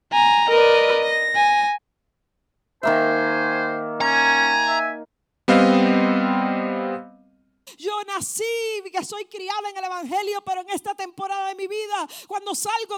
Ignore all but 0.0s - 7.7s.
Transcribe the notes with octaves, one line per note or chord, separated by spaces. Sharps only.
G#5 A#5
A#4 B4 D5 D#5
A#6
G#5
D#3 A#3 C5 E5 G#5
C#4 G#5 A#5
E5
G3 B3 C4 D#5 F5